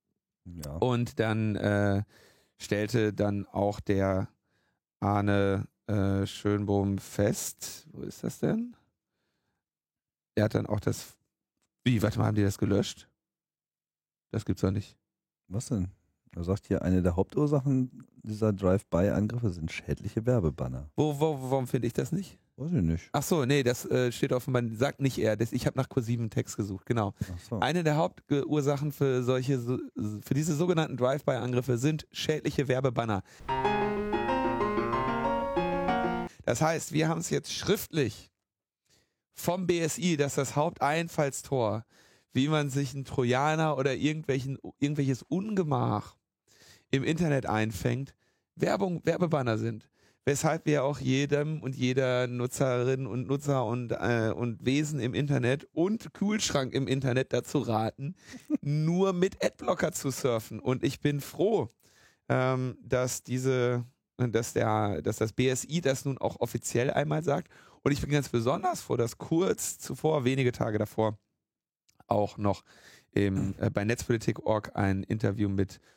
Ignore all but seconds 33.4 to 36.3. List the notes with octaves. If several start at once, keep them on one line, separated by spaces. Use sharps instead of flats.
C3 A#5
G#3 G#5
G#3
G#3
A#2 G#5
C4 A#5
A#2
G#3 C6
A#2
C3 C6
A#3
C#4 A#5
C#4
F3 G#5
C#4
A#3 F#5
F3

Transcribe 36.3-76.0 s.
Das heißt, wir haben es jetzt schriftlich vom BSI, dass das Haupteinfallstor, wie man sich einen Trojaner oder irgendwelchen, irgendwelches Ungemach im Internet einfängt, Werbung, Werbebanner sind weshalb wir auch jedem und jeder Nutzerin und Nutzer und, äh, und Wesen im Internet und Kühlschrank im Internet dazu raten, nur mit Adblocker zu surfen. Und ich bin froh, ähm, dass diese, dass der, dass das BSI das nun auch offiziell einmal sagt. Und ich bin ganz besonders froh, dass kurz zuvor, wenige Tage davor, auch noch im, äh, bei Netzpolitik.org ein Interview mit